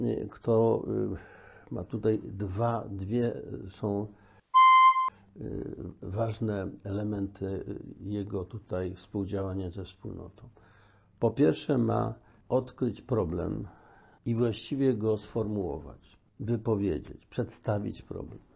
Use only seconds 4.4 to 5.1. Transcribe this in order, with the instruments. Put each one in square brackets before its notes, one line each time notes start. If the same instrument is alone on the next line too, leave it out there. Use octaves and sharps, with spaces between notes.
[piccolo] C6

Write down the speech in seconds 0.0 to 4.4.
kto e, ma tutaj dwa, dwie są